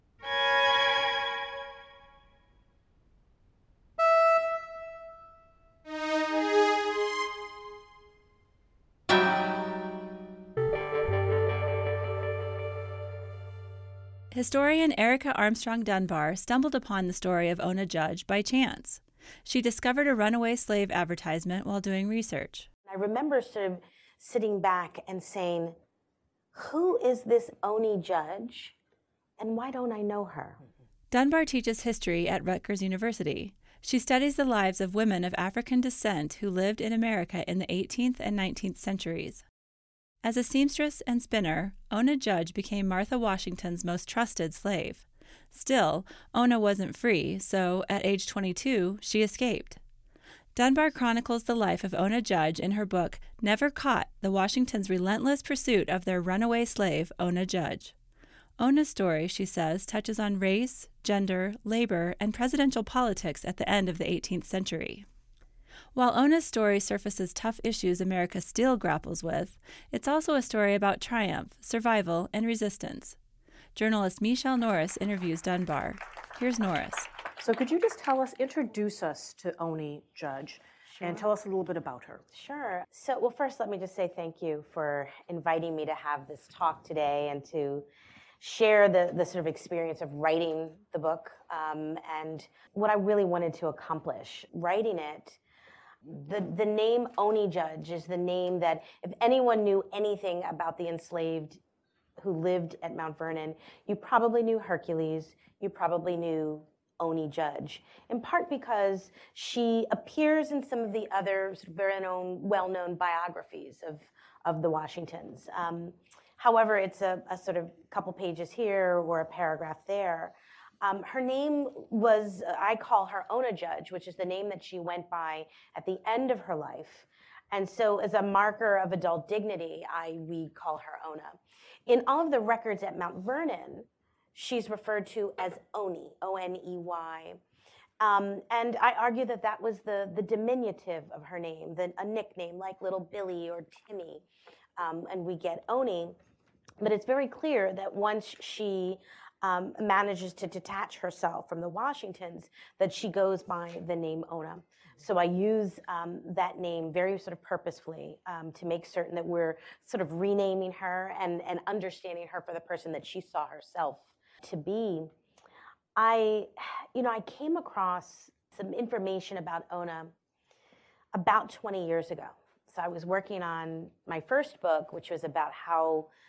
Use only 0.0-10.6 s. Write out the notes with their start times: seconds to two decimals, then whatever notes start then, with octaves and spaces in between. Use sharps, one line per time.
0.23 A#4 C#5 G#5 B5 G#6
3.99 E5
5.84 D#4
6.28 G#4
6.88 C6
9.09 F#3 G3 D#4 E5 G5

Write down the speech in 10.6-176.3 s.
Historian Erica Armstrong Dunbar stumbled upon the story of Ona Judge by chance. She discovered a runaway slave advertisement while doing research. I remember sort of sitting back and saying, Who is this Oney Judge, and why don't I know her? Dunbar teaches history at Rutgers University. She studies the lives of women of African descent who lived in America in the 18th and 19th centuries. As a seamstress and spinner, Ona Judge became Martha Washington's most trusted slave. Still, Ona wasn't free, so at age 22, she escaped. Dunbar chronicles the life of Ona Judge in her book Never Caught The Washingtons' Relentless Pursuit of Their Runaway Slave, Ona Judge. Ona's story, she says, touches on race, gender, labor, and presidential politics at the end of the 18th century. While Ona's story surfaces tough issues America still grapples with, it's also a story about triumph, survival, and resistance. Journalist Michele Norris interviews Dunbar. Here's Norris. So, could you just tell us, introduce us to Oney Judge, sure. and tell us a little bit about her? Sure. So, well, first, let me just say thank you for inviting me to have this talk today and to share the, the sort of experience of writing the book um, and what I really wanted to accomplish. Writing it the, the name Oney Judge is the name that, if anyone knew anything about the enslaved who lived at Mount Vernon, you probably knew Hercules, you probably knew Oney Judge, in part because she appears in some of the other very known, well-known biographies of, of the Washingtons. Um, however, it's a, a sort of couple pages here or a paragraph there. Um, her name was, I call her Ona Judge, which is the name that she went by at the end of her life. And so, as a marker of adult dignity, I, we call her Ona. In all of the records at Mount Vernon, she's referred to as Oney, O N E Y. Um, and I argue that that was the, the diminutive of her name, the, a nickname like Little Billy or Timmy. Um, and we get Oney. But it's very clear that once she um, manages to detach herself from the Washingtons, that she goes by the name Ona. So I use um, that name very sort of purposefully um, to make certain that we're sort of renaming her and, and understanding her for the person that she saw herself to be. I, you know, I came across some information about Ona about 20 years ago. So I was working on my first book, which was about how